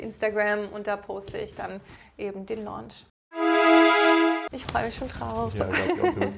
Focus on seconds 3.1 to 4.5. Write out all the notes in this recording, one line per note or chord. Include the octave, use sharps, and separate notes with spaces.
E4 G#4 F5